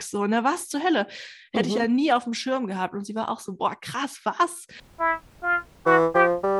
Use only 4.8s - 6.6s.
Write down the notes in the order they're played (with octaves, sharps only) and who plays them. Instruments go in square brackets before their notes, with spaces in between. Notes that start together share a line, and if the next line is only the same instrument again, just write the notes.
[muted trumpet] E4
F4
[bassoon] E3 [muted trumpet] F#4
[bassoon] F3 [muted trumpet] G4
[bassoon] G3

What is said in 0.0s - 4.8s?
So, ne, was zur Hölle? Hätte mhm. ich ja nie auf dem Schirm gehabt. Und sie war auch so, boah, krass, was?